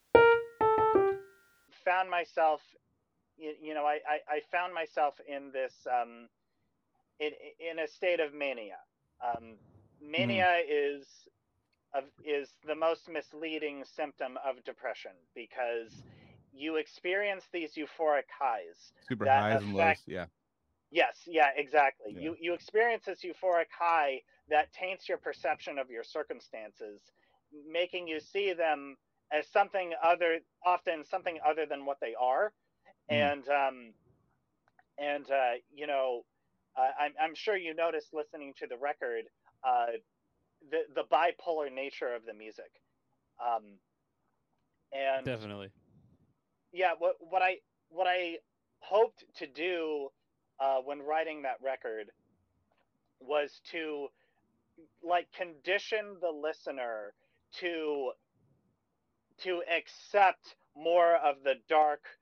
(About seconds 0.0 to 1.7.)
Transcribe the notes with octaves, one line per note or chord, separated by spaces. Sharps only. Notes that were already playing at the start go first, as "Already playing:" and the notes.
A#4
A4
A4
G4